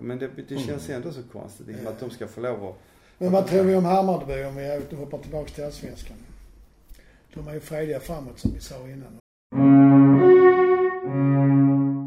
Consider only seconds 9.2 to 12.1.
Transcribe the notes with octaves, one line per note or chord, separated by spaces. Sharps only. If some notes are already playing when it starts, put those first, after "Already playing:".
C#3
F#4
C#3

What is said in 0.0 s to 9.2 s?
Men det, det känns Mm. ändå så konstigt liksom, Ja. att de ska få lov att... Men vad tror vi om Hammarby om vi hoppar tillbaka till Allsvenskan? De är ju frediga framåt som vi sa innan.